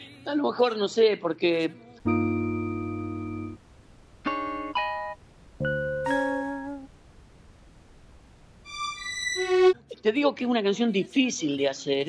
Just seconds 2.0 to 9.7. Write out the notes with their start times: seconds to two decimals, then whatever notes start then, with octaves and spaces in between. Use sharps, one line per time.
2.05 G2 A#3 D#4 F4 D#6 D7
4.26 D4 D#4 G#4 C#5
4.75 D#5 G#5 B5
5.60 D2 C5 F#6
6.06 C#4 A#5 G#6
8.63 D6
8.93 B6
9.34 F#4